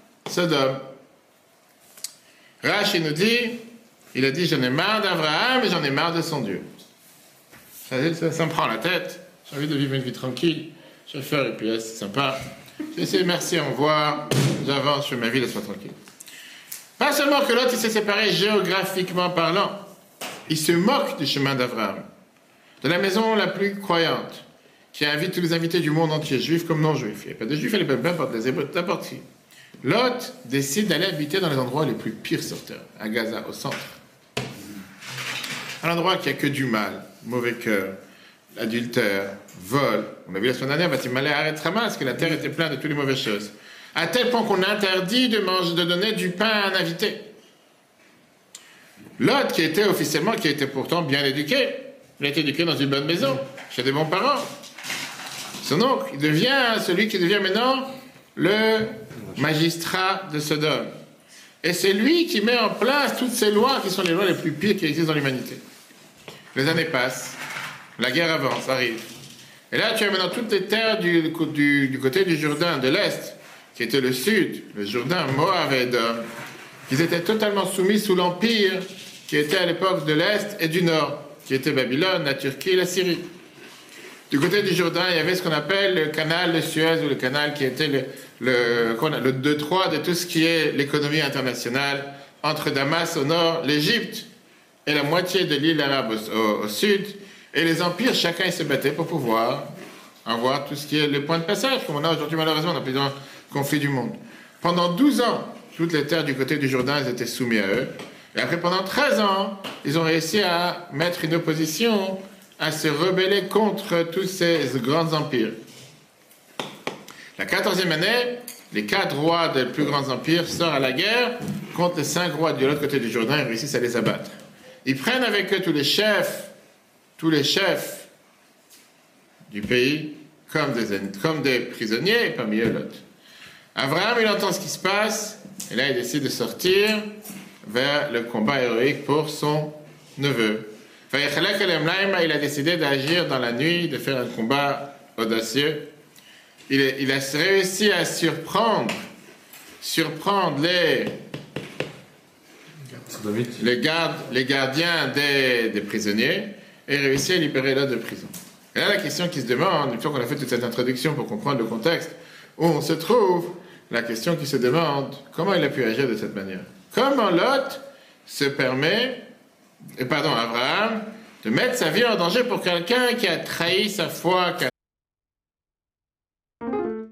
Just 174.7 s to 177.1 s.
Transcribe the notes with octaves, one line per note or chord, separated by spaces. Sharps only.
A#3
C4
G#4
F4
A3